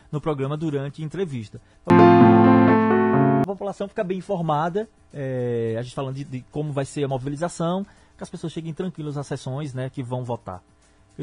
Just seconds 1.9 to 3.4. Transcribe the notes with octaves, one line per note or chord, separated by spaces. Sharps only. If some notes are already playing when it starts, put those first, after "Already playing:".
Already playing: A2 F3 C4
F4
A2
C4
A3
F#4
C#3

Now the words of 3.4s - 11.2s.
a população ficar bem informada, é, a gente falando de, de, como vai ser a mobilização, que as pessoas cheguem tranquilas às sessões né, que vão votar. Eu